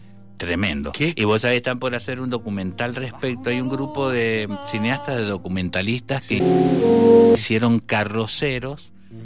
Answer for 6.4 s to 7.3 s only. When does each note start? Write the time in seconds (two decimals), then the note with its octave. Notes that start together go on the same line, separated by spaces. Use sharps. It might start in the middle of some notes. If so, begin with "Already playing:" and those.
Already playing: C#3 F3 C4 F#4
6.79 G#2 F#3 A#3 C#4 A#4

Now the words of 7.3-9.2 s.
hicieron carroceros